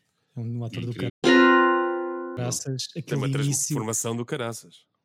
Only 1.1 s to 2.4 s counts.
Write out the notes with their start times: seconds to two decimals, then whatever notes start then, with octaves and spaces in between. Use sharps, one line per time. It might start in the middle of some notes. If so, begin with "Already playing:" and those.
1.24 C4 F4 B4 A#5